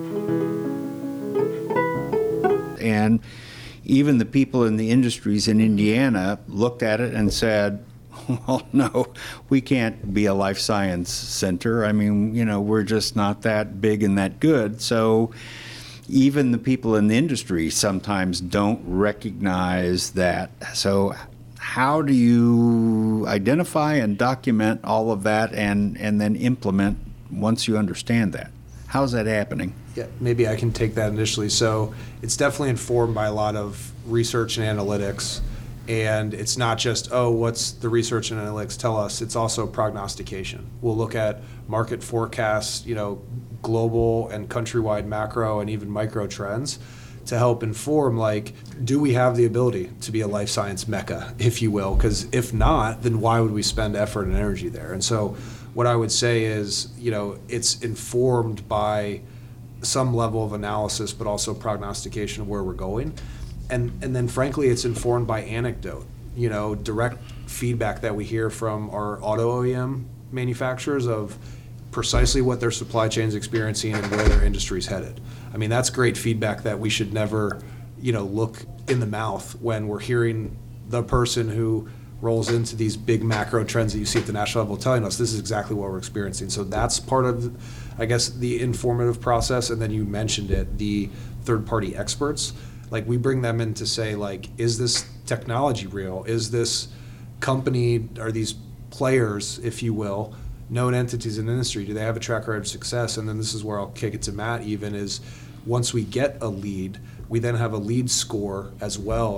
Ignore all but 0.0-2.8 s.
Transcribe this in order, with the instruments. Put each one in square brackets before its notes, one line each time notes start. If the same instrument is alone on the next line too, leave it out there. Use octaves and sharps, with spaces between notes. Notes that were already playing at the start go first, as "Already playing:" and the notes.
Already playing: [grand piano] E3
G#3
[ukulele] G#4
[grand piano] E3
[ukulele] G#4
[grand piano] G#3
C#4
C#4
C#4
G#3
[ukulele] G#4
[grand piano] E3 [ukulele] A4
[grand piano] E3
[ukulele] A4
[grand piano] E3 [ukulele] B4
[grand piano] C#2
[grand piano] C#3 [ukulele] A4
[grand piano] E3
[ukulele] F#4
[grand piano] E3 [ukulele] G#4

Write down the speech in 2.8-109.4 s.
And even the people in the industries in Indiana looked at it and said, well, no, we can't be a life science center. I mean, you know, we're just not that big and that good. So even the people in the industry sometimes don't recognize that. So how do you identify and document all of that and, and then implement once you understand that? How's that happening? Yeah, maybe I can take that initially. So it's definitely informed by a lot of research and analytics. And it's not just, oh, what's the research and analytics tell us? It's also prognostication. We'll look at market forecasts, you know, global and countrywide macro and even micro trends to help inform like do we have the ability to be a life science mecca if you will? Because if not then why would we spend effort and energy there? And so what i would say is you know it's informed by some level of analysis but also prognostication of where we're going. And and then frankly it's informed by anecdote you know direct feedback that we hear from our auto OEM manufacturers of precisely what their supply chain is experiencing and where their industry is headed. I mean, that's great feedback that we should never, you know, look in the mouth when we're hearing the person who rolls into these big macro trends that you see at the national level telling us this is exactly what we're experiencing. So that's part of, I guess, the informative process. And then you mentioned it, the third party experts. Like we bring them in to say, like, is this technology real? Is this company, are these players, if you will, known entities in the industry? Do they have a track record of success? And then this is where I'll kick it to Matt. Even is once we get a lead, we then have a lead score as well.